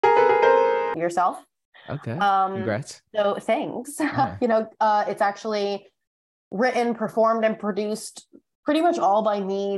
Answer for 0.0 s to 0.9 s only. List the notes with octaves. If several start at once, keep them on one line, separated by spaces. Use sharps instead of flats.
G#4 A#4
A4 B4
G#4 A#4
A#4 C5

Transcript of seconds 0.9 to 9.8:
to Yourself. Okay. Um, Congrats. So thanks. Yeah. you know, uh, it's actually written, performed, and produced pretty much all by me.